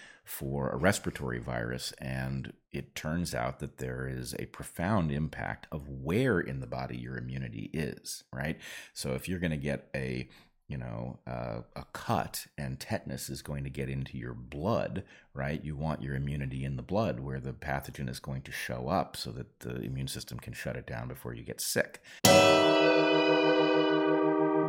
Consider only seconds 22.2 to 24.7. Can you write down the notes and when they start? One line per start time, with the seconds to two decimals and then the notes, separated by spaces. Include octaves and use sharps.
22.25 D#3 D#4 G4 B4 C#5 E5 F#5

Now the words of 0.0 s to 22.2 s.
for a respiratory virus, and it turns out that there is a profound impact of where in the body your immunity is, right? So if you're going to get a you know, uh, a cut and tetanus is going to get into your blood, right? You want your immunity in the blood where the pathogen is going to show up so that the immune system can shut it down before you get sick,